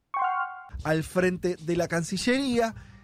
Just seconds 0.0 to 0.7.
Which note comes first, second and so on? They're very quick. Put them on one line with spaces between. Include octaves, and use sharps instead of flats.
C#6 G5 C6 F#5 F6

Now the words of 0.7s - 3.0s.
al frente de la Cancillería.